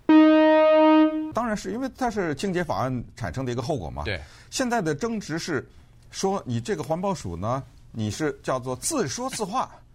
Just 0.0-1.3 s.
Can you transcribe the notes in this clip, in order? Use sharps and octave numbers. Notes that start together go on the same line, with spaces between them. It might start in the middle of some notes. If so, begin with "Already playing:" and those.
D#4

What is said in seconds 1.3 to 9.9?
当然是因为它是清洁法案产生的一个后果嘛。对，现在的争执是。说你这个环保署呢，你是叫做自说自话，